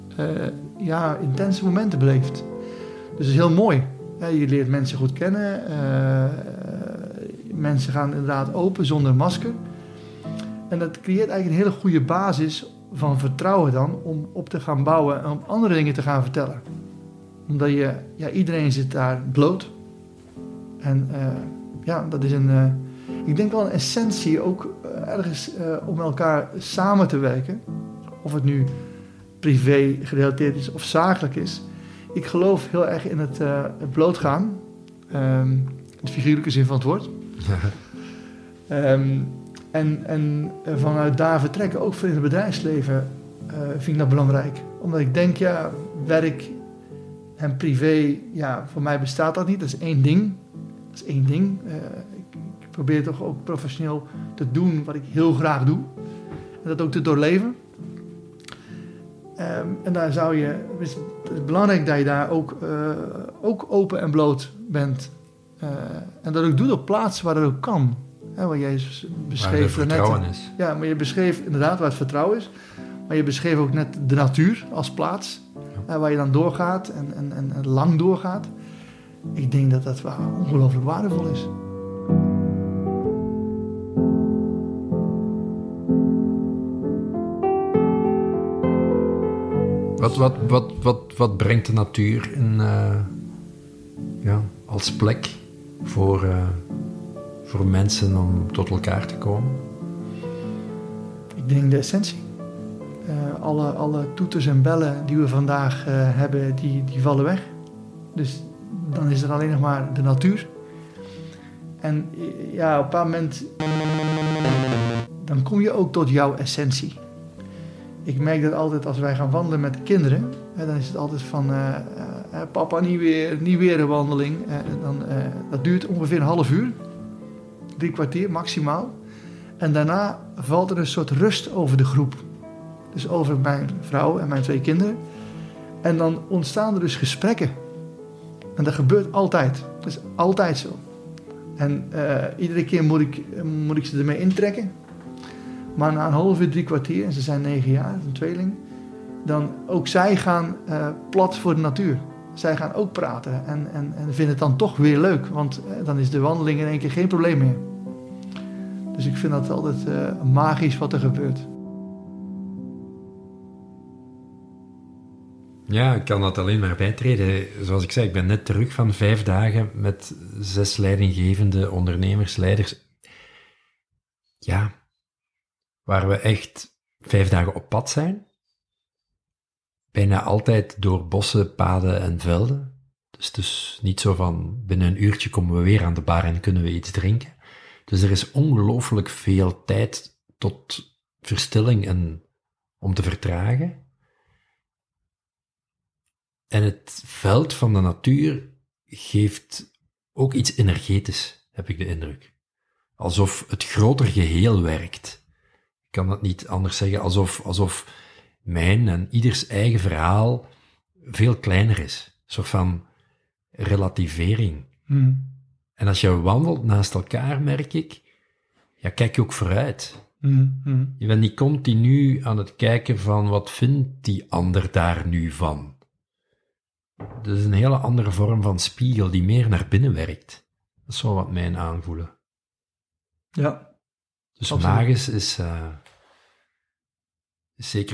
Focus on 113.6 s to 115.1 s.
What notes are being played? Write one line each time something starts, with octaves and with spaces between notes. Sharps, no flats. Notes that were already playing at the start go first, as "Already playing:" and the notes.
Already playing: D#3
C3
A#2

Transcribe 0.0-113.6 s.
ja, intense momenten beleefd. Dus het is heel mooi je leert mensen goed kennen. Uh, mensen gaan inderdaad open zonder masker. En dat creëert eigenlijk een hele goede basis van vertrouwen dan om op te gaan bouwen en om andere dingen te gaan vertellen. Omdat je, ja, iedereen zit daar bloot. En uh, ja, dat is een, uh, ik denk wel een essentie ook ergens om elkaar samen te werken. Of het nu privé gerelateerd is of zakelijk is ik geloof heel erg in het, uh, het blootgaan. Um, de figuurlijke zin van het woord. um, en, en vanuit daar vertrekken, ook voor in het bedrijfsleven, uh, vind ik dat belangrijk. Omdat ik denk, ja, werk en privé, ja, voor mij bestaat dat niet. Dat is één ding. Dat is één ding. Uh, ik, ik, probeer toch ook professioneel te doen wat ik heel graag doe. En dat ook te doorleven. Um, en daar zou je, het is belangrijk dat je daar ook, uh, ook open en bloot bent. Uh, en dat ook doet op plaatsen waar het ook kan. Hè, wat jij beschreef waar vertrouwen net, is. Ja, maar je beschreef inderdaad waar het vertrouwen is. Maar je beschreef ook net de natuur als plaats. Ja. waar je dan doorgaat en, en, en lang doorgaat. Ik denk dat dat ongelooflijk waardevol is. Wat, wat, wat, wat, brengt de natuur uh, ja, als plek voor, uh, voor mensen om tot elkaar te komen? Ik denk de essentie. Uh, alle, alle toeters en bellen die we vandaag hebben, die, die vallen weg. Dus dan is er alleen nog maar de natuur. En ja, op een bepaald moment